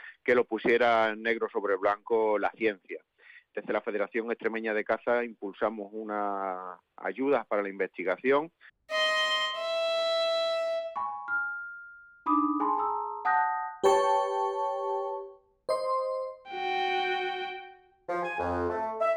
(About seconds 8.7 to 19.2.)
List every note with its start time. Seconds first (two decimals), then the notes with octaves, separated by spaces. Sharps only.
8.90 D#5 C6
9.56 E5
10.96 G#5 B5 C#6
11.28 F6
12.26 D4 D#4 B5 D6 D#6
12.60 G#4 G#5 A5 B5 C6
12.78 G#4 A5 A#5 C6 D#6 E6
13.25 F#5 A5 D#6 F#6 G6 A#6
13.84 G4 B4 C#5 G5 A5 C#6
15.69 C5 D#5 C6
16.51 F#4 G5
18.09 F3
18.23 G#5
18.38 F2
18.69 A3
19.00 E5